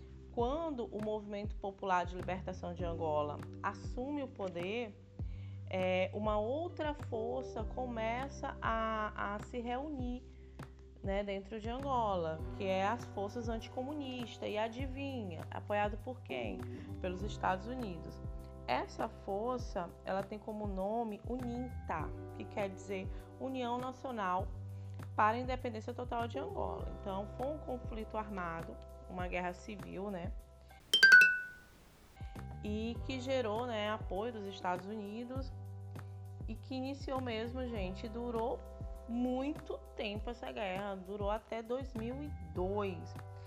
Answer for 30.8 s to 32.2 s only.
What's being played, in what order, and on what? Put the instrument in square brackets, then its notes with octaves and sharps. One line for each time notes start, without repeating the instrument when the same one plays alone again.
[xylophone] G7
G6
F#6
E7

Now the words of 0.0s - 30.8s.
quando o Movimento Popular de Libertação de Angola assume o poder, é, uma outra força começa a, a se reunir né, dentro de Angola, que é as forças anticomunistas. E adivinha, apoiado por quem? Pelos Estados Unidos. Essa força, ela tem como nome UNINTA, que quer dizer União Nacional para a Independência Total de Angola. Então, foi um conflito armado, uma guerra civil, né?